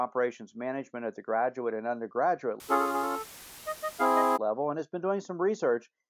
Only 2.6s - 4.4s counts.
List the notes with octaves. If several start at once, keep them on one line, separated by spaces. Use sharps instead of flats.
C#4 F4 G#4 A4
A4
G#4
A4
D#5
D#5
C4 E4 G#4 F5
D#5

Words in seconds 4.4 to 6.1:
level and has been doing some research